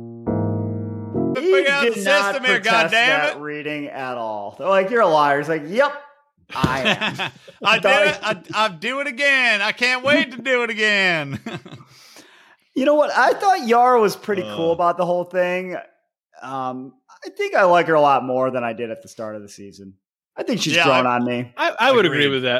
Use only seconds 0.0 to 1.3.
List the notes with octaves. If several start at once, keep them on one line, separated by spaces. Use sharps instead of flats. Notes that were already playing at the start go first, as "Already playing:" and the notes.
Already playing: A#2
G#2 E3 A#3
C#3 F#3 A#3 E4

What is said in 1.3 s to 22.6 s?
me He figure out the did not system here protest god damn that it reading at all. They're like, you're a liar. He's like, yep, I am. I did it. I, I'll do it again. I can't wait to do it again. You know what? I thought Yara was pretty Uh. cool about the whole thing. Um, I think I like her a lot more than I did at the start of the season. I think she's Yeah, grown I- on me. I, I would agree Agreed. with that.